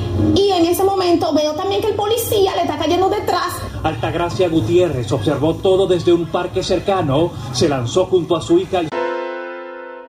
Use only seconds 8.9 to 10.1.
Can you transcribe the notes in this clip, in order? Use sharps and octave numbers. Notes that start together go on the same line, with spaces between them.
C4 F4 A4 B4 E5 A#5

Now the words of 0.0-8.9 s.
y en ese momento veo también que el policía le está cayendo detrás. Altagracia Gutiérrez observó todo desde un parque cercano, se lanzó junto a su hija al